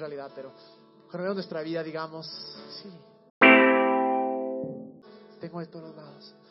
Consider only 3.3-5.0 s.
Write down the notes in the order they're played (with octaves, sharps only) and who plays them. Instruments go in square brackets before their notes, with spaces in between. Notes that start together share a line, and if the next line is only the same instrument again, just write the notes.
[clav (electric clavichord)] A3 C4 E4 G4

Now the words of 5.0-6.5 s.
tengo de todos lados.